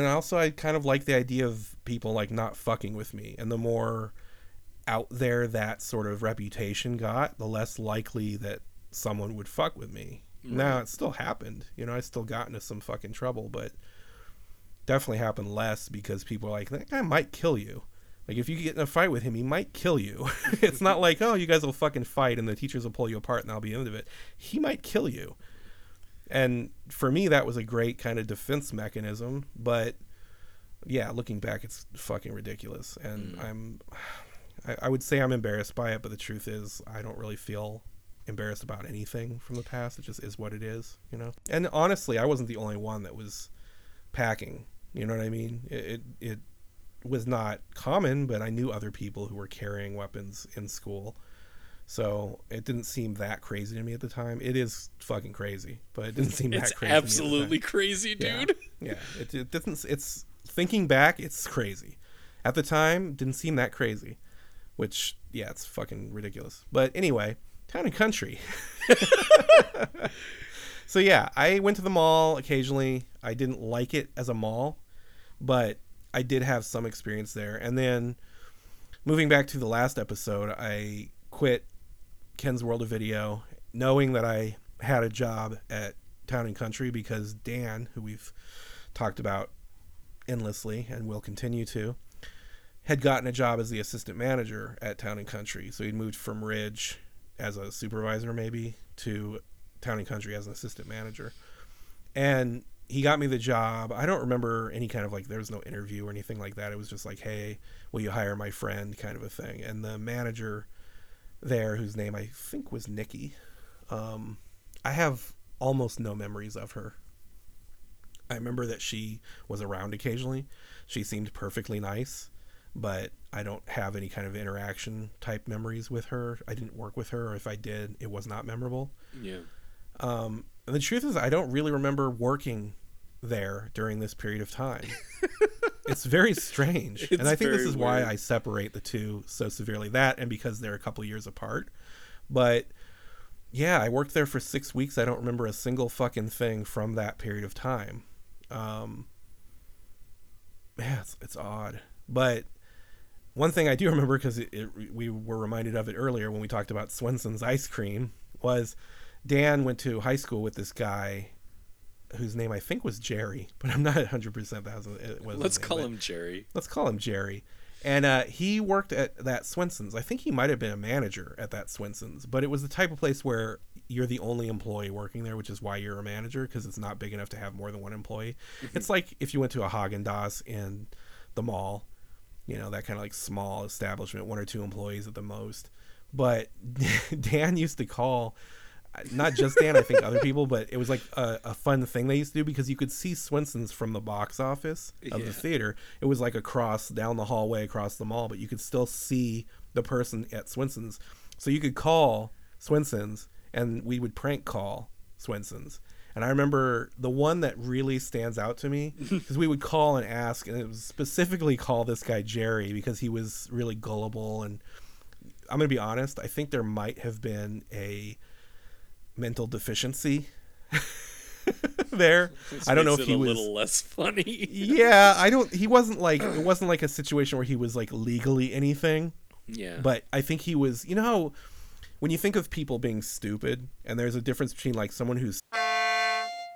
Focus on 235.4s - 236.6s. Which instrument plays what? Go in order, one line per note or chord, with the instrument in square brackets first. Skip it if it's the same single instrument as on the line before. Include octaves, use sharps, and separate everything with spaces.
[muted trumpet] A3 [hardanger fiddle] F5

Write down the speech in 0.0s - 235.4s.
And also, I kind of like the idea of people like not fucking with me. And the more out there that sort of reputation got, the less likely that someone would fuck with me. Now, it still happened. You know, I still got into some fucking trouble, but definitely happened less because people are like, that guy might kill you. Like, if you get in a fight with him, he might kill you. it's not like, oh, you guys will fucking fight and the teachers will pull you apart and that'll be the end of it. He might kill you. And for me, that was a great kind of defense mechanism. But yeah, looking back, it's fucking ridiculous. And mm. I'm, I, I would say I'm embarrassed by it, but the truth is, I don't really feel embarrassed about anything from the past. It just is what it is, you know? And honestly, I wasn't the only one that was packing. You know what I mean? It, it, it was not common, but I knew other people who were carrying weapons in school. So it didn't seem that crazy to me at the time. It is fucking crazy, but it didn't seem that crazy. to me at the absolutely crazy, Yeah. dude. Yeah, it, it doesn't. It's thinking back, it's crazy. At the time, didn't seem that crazy, which yeah, it's fucking ridiculous. But anyway, town and country. so yeah, I went to the mall occasionally. I didn't like it as a mall, but I did have some experience there. And then moving back to the last episode, I quit Ken's World of Video, knowing that I had a job at Town and Country because Dan, who we've talked about endlessly and will continue to, had gotten a job as the assistant manager at Town and Country. So he'd moved from Ridge as a supervisor, maybe, to Town and Country as an assistant manager. And he got me the job. I don't remember any kind of like there was no interview or anything like that. It was just like, "Hey, will you hire my friend?" kind of a thing. And the manager there, whose name I think was Nikki, um, I have almost no memories of her. I remember that she was around occasionally. She seemed perfectly nice, but I don't have any kind of interaction type memories with her. I didn't work with her, or if I did, it was not memorable. Yeah. Um, and the truth is, I don't really remember working there during this period of time. it's very strange, It's and I think this is why. I separate the two so severely. That and because they're a couple years apart. But yeah, I worked there for six weeks. I don't remember a single fucking thing from that period of time. Um, yeah, it's, it's odd. But one thing I do remember because we were reminded of it earlier when we talked about Swenson's ice cream was Dan went to high school with this guy whose name I think was Jerry, but I'm not 100 percent that was it was. Let's name, call him Jerry. Let's call him Jerry. And uh, he worked at that Swenson's. I think he might have been a manager at that Swenson's, but it was the type of place where you're the only employee working there, which is why you're a manager because it's not big enough to have more than one employee. It's like if you went to a Haagen Dazs in the mall, you know, that kind of like small establishment, one or two employees at the most. But Dan used to call, uh, not just Dan, I think other people, but it was like a, a fun thing they used to do because you could see Swenson's from the box office of Yeah. the theater. It was like across down the hallway across the mall, but you could still see the person at Swenson's. So you could call Swenson's and we would prank call Swenson's. And I remember the one that really stands out to me because we would call and ask, and it was specifically call this guy Jerry because he was really gullible. And I'm going to be honest, I think there might have been a mental deficiency there. I don't know if he a was little less funny. yeah, I don't. He wasn't like it wasn't like a situation where he was like legally anything. yeah. But I think he was. You know, how when you think of people being stupid, and there's a difference between like someone who's